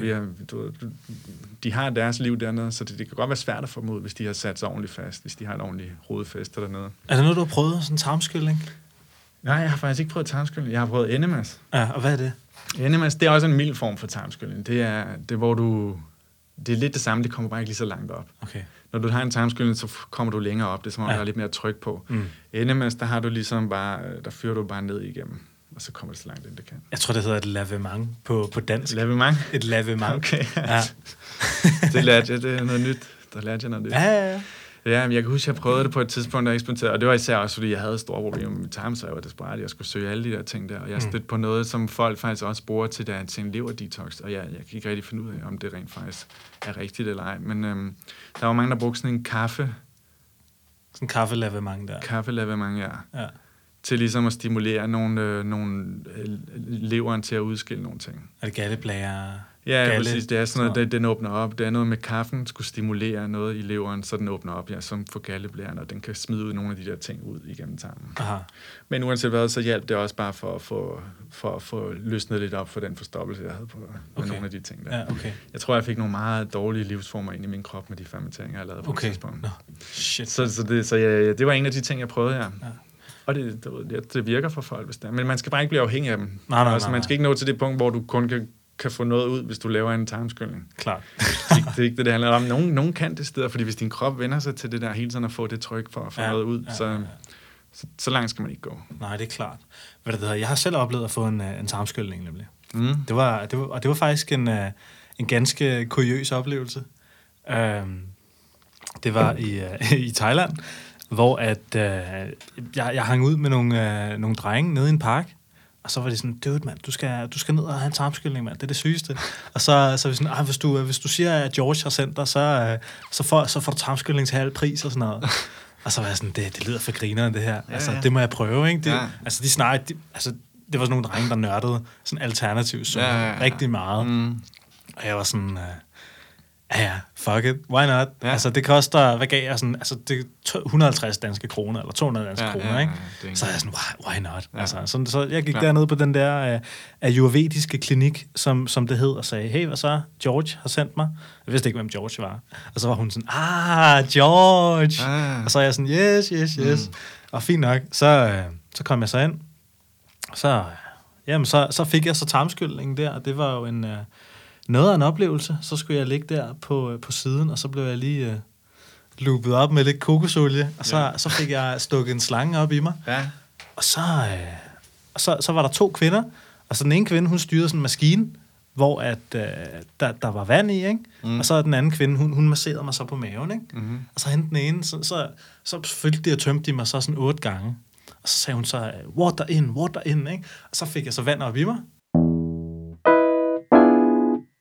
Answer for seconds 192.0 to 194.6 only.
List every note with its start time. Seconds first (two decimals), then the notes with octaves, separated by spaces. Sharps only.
192.14 E2
193.06 E4 B4 D#5
193.72 B3 D4 E4 F4 G#4 G#5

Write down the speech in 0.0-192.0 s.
vi er, du, de har deres liv dernede, så det, det kan godt være svært at få dem ud, hvis de har sat sig ordentligt fast, hvis de har et ordentligt rodfæste dernede. Er det noget, du har prøvet? Sådan en tarmskylling? Nej, jeg har faktisk ikke prøvet tarmskylling. Jeg har prøvet enemas. Ja, og hvad er det? Enemas, det er også en mild form for tarmskylling. Det er, det hvor du... Det er lidt det samme, det kommer bare ikke lige så langt op. Okay når du har en tarmskyldning, så kommer du længere op. Det er som om, ja. der er lidt mere tryk på. Mm. NMS, der har du ligesom bare, der fyrer du bare ned igennem og så kommer det så langt ind, det kan. Jeg tror, det hedder et lavement på, på dansk. Lavement? Et lavement. Okay, ja. ja. det lærte jeg, det er noget nyt. Der lærte jeg noget nyt. Ja, ja, ja. Ja, men jeg kan huske, at jeg prøvede det på et tidspunkt, der eksperimenterede, og det var især også, fordi jeg havde store problemer med tarm, så jeg var desperat, jeg skulle søge alle de der ting der, og jeg mm. stødte på noget, som folk faktisk også bruger til, der, til en lever-detox, og jeg, jeg kan ikke rigtig finde ud af, om det rent faktisk er rigtigt eller ej, men øhm, der var mange, der brugte sådan en kaffe. Sådan en kaffelavement der. Kaffelavement, ja. ja. Til ligesom at stimulere nogle, øh, nogle øh, leveren til at udskille nogle ting. Er det galleblære? Ja, Galle, præcis. Det er sådan noget, det, den åbner op. Det er noget med kaffen, skulle stimulere noget i leveren, så den åbner op, ja, som for galleblæren, og den kan smide ud nogle af de der ting ud igennem tarmen. Aha. Men uanset hvad, så hjalp det også bare for at få, for at få løsnet lidt op for den forstoppelse, jeg havde på okay. nogle af de ting der. Ja, okay. Jeg tror, jeg fik nogle meget dårlige livsformer ind i min krop med de fermenteringer, jeg lavede på okay. et tidspunkt. No. Shit. Så, så, det, så ja, det var en af de ting, jeg prøvede, ja. ja. Og det, det, det virker for folk, hvis det er. Men man skal bare ikke blive afhængig af dem. Nej, nej, altså, nej, nej. Man skal ikke nå til det punkt, hvor du kun kan kan få noget ud, hvis du laver en tarmskyldning. Klart. det, det er ikke det, det handler om. Nogen, nogen kan det steder, fordi hvis din krop vender sig til det der hele tiden at få det tryk for at få ja, noget ud, ja, så, ja. Så, så langt skal man ikke gå. Nej, det er klart. Hvad det hedder, jeg har selv oplevet at få en, øh, en tarmskyldning, nemlig. Mm. Det var, det var, og det var faktisk en, øh, en ganske kuriøs oplevelse. Um, det var i, uh, i Thailand, hvor at, uh, jeg, jeg hang ud med nogle, uh, nogle drenge nede i en park, og så var det sådan, dude mand, du skal, du skal ned og have en tarmskyldning, mand. Det er det sygeste. og så, så var vi sådan, hvis, du, hvis du siger, at George har sendt dig, så, øh, så, får, så får du tarmskyldning til halv pris og sådan noget. og så var jeg sådan, det, det lyder for grineren, det her. Ja, altså, ja. det må jeg prøve, ikke? Det, ja. Altså, de snakker, de, altså, det var sådan nogle drenge, der nørdede sådan alternativ så ja, ja, ja. rigtig meget. Mm. Og jeg var sådan, uh, ja ja, fuck it, why not? Ja. Altså det koster, hvad gav jeg sådan, altså det 150 danske kroner, eller 200 danske ja, kroner, ja, ikke? Ja, så er jeg sådan, why, why not? Ja. Altså, så, så jeg gik ja. derned på den der uh, ayurvediske klinik, som, som det hed, og sagde, hey, hvad så? George har sendt mig. Jeg vidste ikke, hvem George var. Og så var hun sådan, ah, George! Ah. Og så er jeg sådan, yes, yes, yes. Mm. Og fint nok, så, uh, så kom jeg så ind, så, jamen, så, så fik jeg så tarmskyldningen der, og det var jo en, uh, noget af en oplevelse. Så skulle jeg ligge der på, uh, på siden, og så blev jeg lige uh, loopet op med lidt kokosolie, og så, ja. så fik jeg stukket en slange op i mig. Ja. Og så, uh, og så, så var der to kvinder, og så den ene kvinde, hun styrede sådan en maskine, hvor at, uh, der, der var vand i, ikke? Mm. og så den anden kvinde, hun, hun masserede mig så på maven, ikke? Mm-hmm. og så hentede den ene, så, så, så fyldte de og tømte de mig så sådan otte gange. Og så sagde hun så, water in, water in, ikke? Og så fik jeg så vand op i mig,